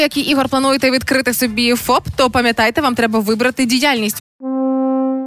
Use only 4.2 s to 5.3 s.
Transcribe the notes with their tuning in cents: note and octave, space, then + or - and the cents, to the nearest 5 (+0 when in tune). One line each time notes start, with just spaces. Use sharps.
C4 +15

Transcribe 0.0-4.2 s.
як і Ігор, плануєте відкрити собі ФОП, то пам'ятайте, вам треба вибрати діяльність